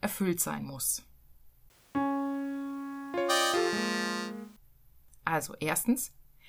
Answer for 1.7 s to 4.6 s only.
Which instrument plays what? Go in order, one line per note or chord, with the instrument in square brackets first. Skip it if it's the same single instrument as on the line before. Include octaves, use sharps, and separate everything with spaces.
[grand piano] C#4
[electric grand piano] F4 C#5
[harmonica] D5 D#5 G5
[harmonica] F3 [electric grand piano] F4 G4 A4
[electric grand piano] G#3 A#3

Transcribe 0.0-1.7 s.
erfüllt sein muss.